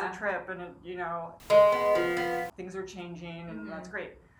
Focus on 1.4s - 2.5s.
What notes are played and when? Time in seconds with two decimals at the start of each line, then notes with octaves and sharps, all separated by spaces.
1.50 G#3
1.72 B3
1.95 F3
2.17 B3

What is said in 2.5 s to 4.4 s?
things are changing, and that's Mhm. great.